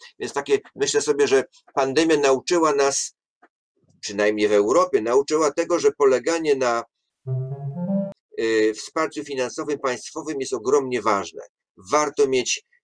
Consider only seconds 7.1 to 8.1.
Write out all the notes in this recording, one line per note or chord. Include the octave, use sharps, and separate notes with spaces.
C3
C#3
F3
G3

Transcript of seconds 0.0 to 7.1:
Więc takie, myślę sobie, że pandemia nauczyła nas, przynajmniej w Europie, nauczyła tego, że poleganie na